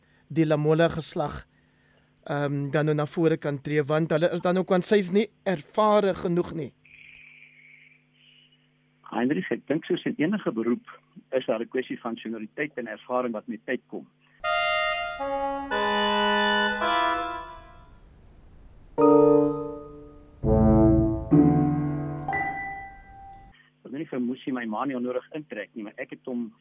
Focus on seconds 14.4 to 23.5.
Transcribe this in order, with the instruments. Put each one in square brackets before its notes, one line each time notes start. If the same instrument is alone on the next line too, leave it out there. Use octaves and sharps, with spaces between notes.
[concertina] D#5 F5
C#4
G#3 B4 A5 F#6
E4 F4 B4 E5 D6
[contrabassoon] D3 [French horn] A4 [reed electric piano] A#4 D#6
[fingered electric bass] E1 A#1 C#3 [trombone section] A2
[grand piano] E2 D3
G5 B6